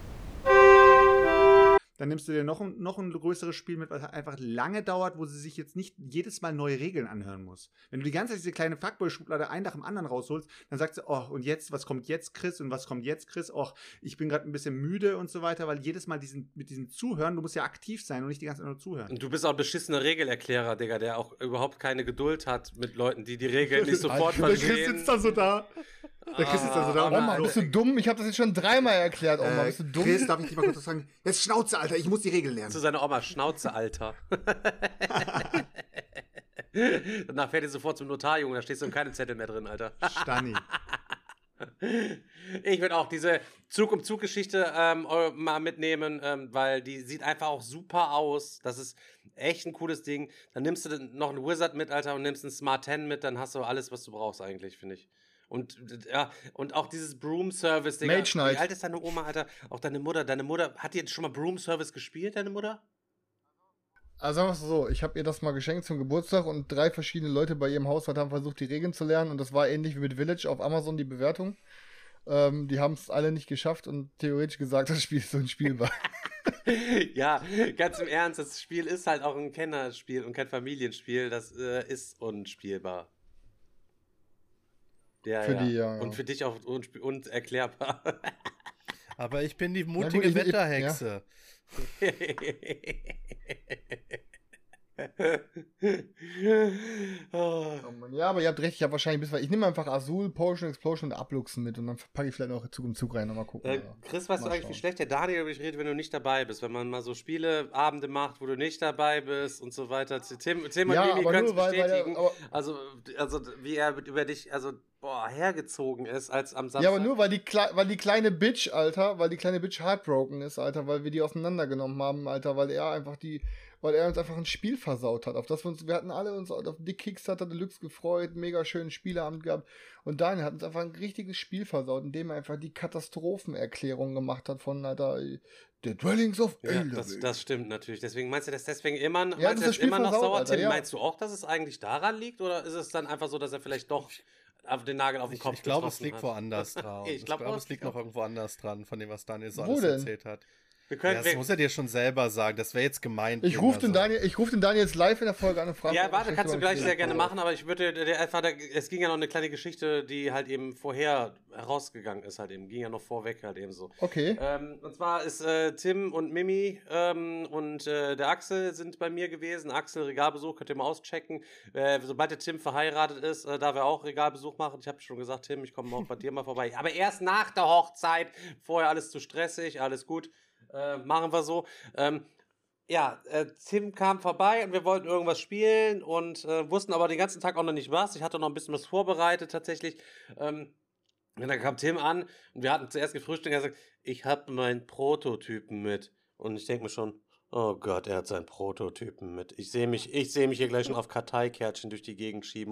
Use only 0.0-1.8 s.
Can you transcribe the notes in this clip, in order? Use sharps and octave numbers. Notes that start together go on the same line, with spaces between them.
G4 C5
E4 G4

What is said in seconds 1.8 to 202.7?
Dann nimmst du dir noch ein, noch ein größeres Spiel mit, was einfach lange dauert, wo sie sich jetzt nicht jedes Mal neue Regeln anhören muss. Wenn du die ganze Zeit diese kleine Fuckboy-Schublade ein nach dem anderen rausholst, dann sagst du, oh, und jetzt, was kommt jetzt, Chris? Und was kommt jetzt, Chris? Och, ich bin gerade ein bisschen müde und so weiter, weil jedes Mal diesen, mit diesem Zuhören, du musst ja aktiv sein und nicht die ganze Zeit nur zuhören. Und du bist auch ein beschissener Regelerklärer, Digga, der auch überhaupt keine Geduld hat mit Leuten, die die Regeln nicht sofort Der Chris verstehen. da so da. Der Chris sitzt da so da. und Oma, bist du dumm? Ich habe das jetzt schon dreimal erklärt, Oma. äh, bist du dumm? Chris, darf ich dich mal kurz sagen? Jetzt Schnauze, Alter, ich muss die Regeln lernen. zu seiner Oma Schnauze, Alter. Danach fährt ihr sofort zum Notar, Junge, da stehst du in keinem Zettel mehr drin, Alter. Stani. Ich würde auch diese Zug um Zug Geschichte ähm, mal mitnehmen, ähm, weil die sieht einfach auch super aus. Das ist echt ein cooles Ding. Dann nimmst du noch einen Wizard mit, Alter, und nimmst einen Smart 10 mit, dann hast du alles, was du brauchst eigentlich, finde ich. Und ja, und auch dieses Broom Service, Digga. Mage Knight. Wie alt ist deine Oma, Alter? Auch deine Mutter. Deine Mutter, hat die jetzt schon mal Broom Service gespielt, deine Mutter? Also sagen wir so, ich habe ihr das mal geschenkt zum Geburtstag und drei verschiedene Leute bei ihrem Haushalt haben versucht, die Regeln zu lernen und das war ähnlich wie mit Village auf Amazon die Bewertung. Ähm, die haben es alle nicht geschafft und theoretisch gesagt, das Spiel ist unspielbar. ja, ganz im Ernst, das Spiel ist halt auch ein Kennerspiel und kein Familienspiel. Das äh, ist unspielbar. Ja, Für ja. die, ja, ja. Und für dich auch unerklärbar. Aber ich bin die mutige gut, ich- ich- Wetterhexe. oh. Ja, aber ihr habt recht, ich habe wahrscheinlich bis Ich nehme einfach Azul, Potion, Explosion und Abluchsen mit und dann packe ich vielleicht noch Zug im Zug rein und mal gucken. Äh. Chris, weißt du eigentlich, wie schlecht der Daniel über dich redet, wenn du nicht dabei bist? Wenn man mal so Spieleabende macht, wo du nicht dabei bist und so weiter. Tim, Tim und Ja, Mimi aber können es nur, weil- weil er- bestätigen. also, also, wie er über dich, also, boah, hergezogen ist, als am Samstag. Ja, aber nur weil die, Kle weil die kleine Bitch, Alter, weil die kleine Bitch heartbroken ist, Alter, weil wir die auseinandergenommen haben, Alter, weil er einfach die, weil er uns einfach ein Spiel versaut hat, auf das wir uns, wir hatten alle uns auf die Kickstarter Deluxe gefreut, mega schönen Spieleabend gehabt und Daniel hat uns einfach ein richtiges Spiel versaut, indem er einfach die Katastrophenerklärung gemacht hat von, Alter, The Dwellings of Ja, das, das stimmt natürlich. Deswegen meinst du das deswegen immer, meinst das das immer noch versaut, sauer? Alter, Tim, ja. meinst du auch, dass es eigentlich daran liegt? Oder ist es dann einfach so, dass er vielleicht doch auf den Nagel auf den Ich, Kopf ich glaube, es liegt hat? woanders dran. Ich ich glaub glaube, auch. es liegt noch irgendwo anders dran, von dem, was Daniel so Wo alles denn? erzählt hat. Wir Ja, können, das wir, muss er dir schon selber sagen. Das wäre jetzt gemeint. ich rufe den. Daniel, ich rufe den Daniel jetzt live in der Folge an und frage. Ja, warte, kannst du gleich das sehr gerne machen, aber ich würde, der es ging ja noch eine kleine Geschichte, die halt eben vorher herausgegangen ist, halt eben, ging ja noch vorweg halt eben so. Okay. Ähm, und zwar ist äh, Tim und Mimi ähm, und äh, der Axel sind bei mir gewesen. Axel Regalbesuch, könnt ihr mal auschecken. Äh, sobald der Tim verheiratet ist, äh, darf er auch Regalbesuch machen. Ich habe schon gesagt, Tim, ich komme auch bei dir mal vorbei. Aber erst nach der Hochzeit, vorher alles zu stressig, alles gut. Äh, machen wir so. Ähm, ja, äh, Tim kam vorbei und wir wollten irgendwas spielen und äh, wussten aber den ganzen Tag auch noch nicht was. Ich hatte noch ein bisschen was vorbereitet tatsächlich. Ähm, und dann kam Tim an und wir hatten zuerst gefrühstückt und er sagt, ich habe meinen Prototypen mit. Und ich denke mir schon, oh Gott, er hat seinen Prototypen mit. Ich sehe mich, ich sehe mich hier gleich schon auf Karteikärtchen durch die Gegend schieben